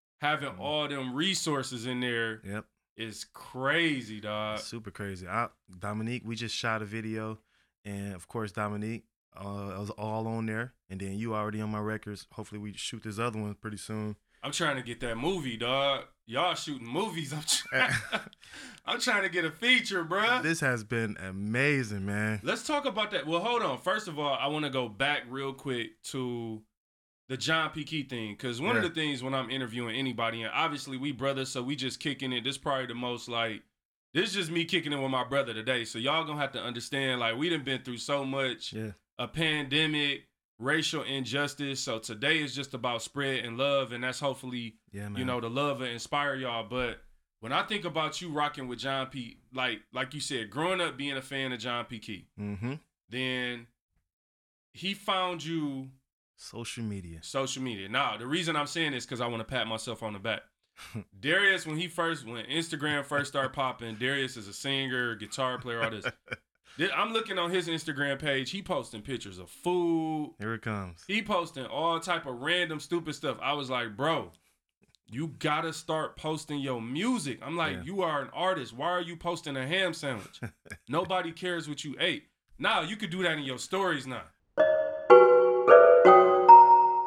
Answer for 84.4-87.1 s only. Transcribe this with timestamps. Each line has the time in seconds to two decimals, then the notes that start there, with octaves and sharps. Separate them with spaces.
84.58 C#5 D#5
85.10 F#4 G4 B4 G#5 C#6
85.68 G#4 A4 B4 C5 D5 E5
86.05 F#4 C#5 G5 D#6
86.49 A#5